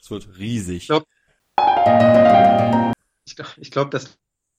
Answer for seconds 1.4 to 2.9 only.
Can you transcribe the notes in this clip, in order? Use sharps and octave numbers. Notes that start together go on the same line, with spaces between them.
G#5
G5
F5
A#2 D#5
A#2 D#5
C4 D#5
F5
G3 G5
A#2
A#2
C4 A#5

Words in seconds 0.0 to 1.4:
Das wird riesig. Ich glaube,